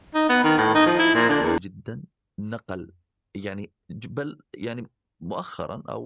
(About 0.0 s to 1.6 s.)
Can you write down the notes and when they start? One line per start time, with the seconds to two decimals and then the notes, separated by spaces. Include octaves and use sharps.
0.14 D#4
0.29 B3
0.44 D#3
0.58 A2
0.74 D#4
0.86 F3
0.98 E4
1.15 A#2
1.29 D3
1.42 E2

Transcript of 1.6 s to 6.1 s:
جدا. نقل يعني بل يعني مؤخرا أو